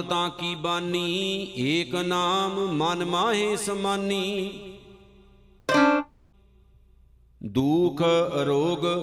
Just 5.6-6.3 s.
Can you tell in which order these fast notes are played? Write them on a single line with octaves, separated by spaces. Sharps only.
C5 D5 D4 C#4